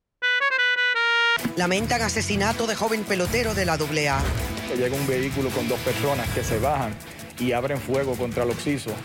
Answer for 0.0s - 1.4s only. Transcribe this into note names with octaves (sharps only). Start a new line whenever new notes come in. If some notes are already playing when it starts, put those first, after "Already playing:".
B4
C#5
C5
B4
B4
A#4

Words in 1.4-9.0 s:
Lamentan asesinato de joven pelotero de la AA. Llega un vehículo con dos personas que se bajan y abren fuego contra el Oxiso.